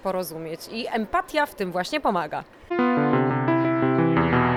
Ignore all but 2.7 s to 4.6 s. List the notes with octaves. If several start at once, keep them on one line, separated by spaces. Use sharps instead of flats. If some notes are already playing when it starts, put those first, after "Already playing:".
Already playing: F4
B3
D3
C3
C3
E4
E4
C3
E3
E2
B2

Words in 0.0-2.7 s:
porozumieć. I empatia w tym właśnie pomaga.